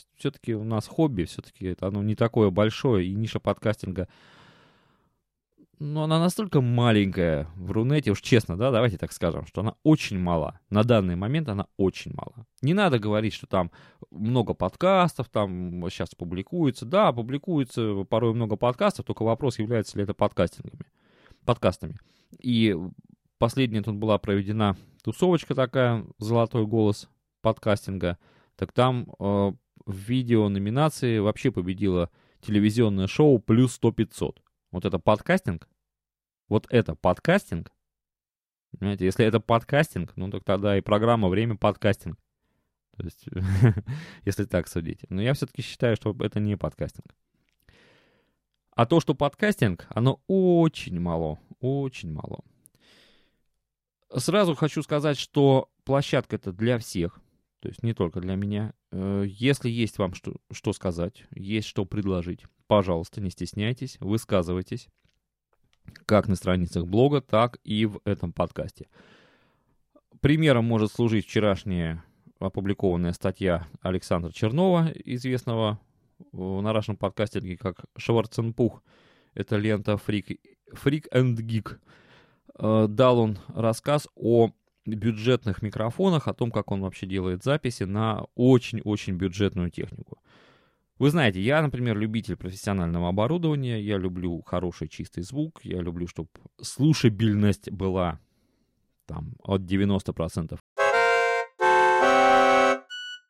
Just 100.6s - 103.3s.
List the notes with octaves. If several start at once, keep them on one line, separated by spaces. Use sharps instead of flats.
G#4 C5 C#5 E5 G#5
A#4 C5 F5 A#5
F#4 A4 C5
C4 G4 C#5 E5 F#5 G5
F#6